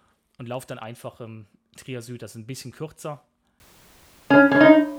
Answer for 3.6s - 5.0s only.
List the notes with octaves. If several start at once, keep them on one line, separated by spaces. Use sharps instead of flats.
C#4
C#4
D#4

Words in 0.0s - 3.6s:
Und laufe dann einfach im Trier Süd, das ist ein bisschen kürzer,